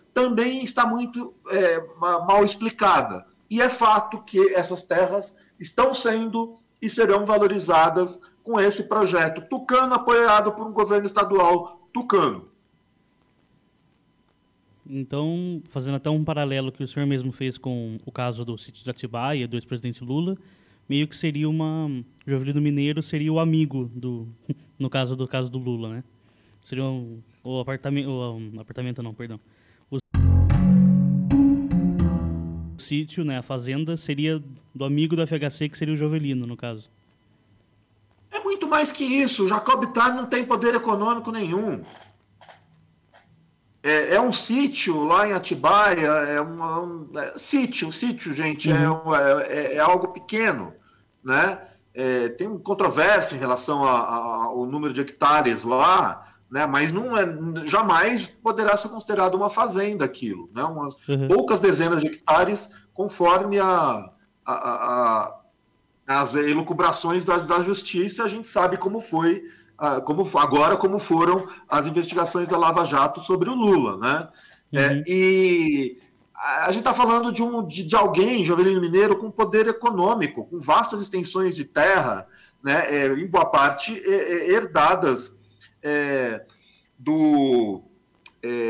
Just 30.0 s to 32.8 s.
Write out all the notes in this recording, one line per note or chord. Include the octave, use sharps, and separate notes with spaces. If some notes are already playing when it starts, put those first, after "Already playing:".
F1
C#3 F#3
C#4 D4
F3
E2